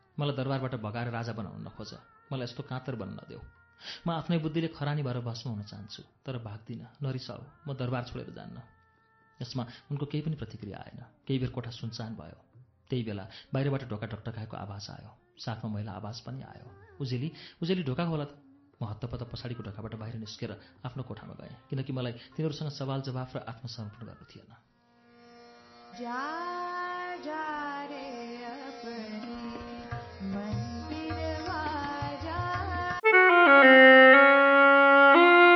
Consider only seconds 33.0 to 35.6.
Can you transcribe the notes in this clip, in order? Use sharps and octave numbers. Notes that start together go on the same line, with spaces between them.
A4
F#4
F4
C#4
C4
C#4
F4